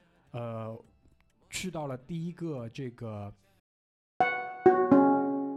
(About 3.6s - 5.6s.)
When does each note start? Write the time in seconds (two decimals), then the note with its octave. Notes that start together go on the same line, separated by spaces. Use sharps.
4.21 F#5
4.66 F#4
4.92 C#4